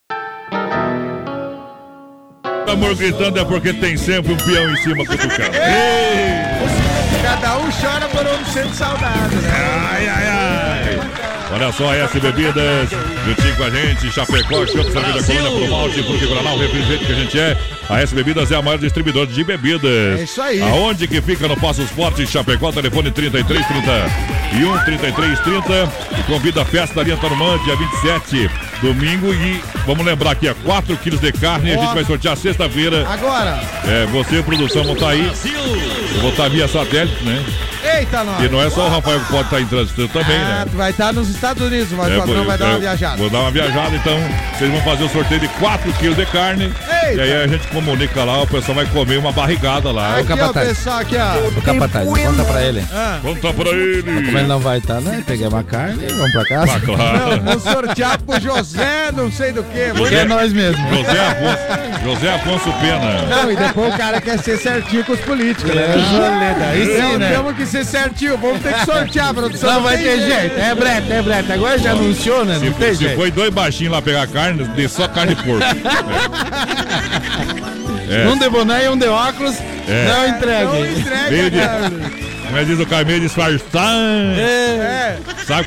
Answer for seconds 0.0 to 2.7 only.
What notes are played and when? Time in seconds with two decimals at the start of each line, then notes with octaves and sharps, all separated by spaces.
0.10 A4 G5 A5
0.52 G3 D#4 A4 A#4
0.71 E2 B2 A4 D#5 E5 G5
1.27 C#4
2.45 C4 F#4 C#5 E5